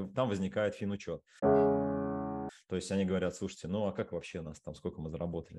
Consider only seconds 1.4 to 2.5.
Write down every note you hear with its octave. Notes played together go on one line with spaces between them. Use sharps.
E2 C#3 G#3 C#4 E4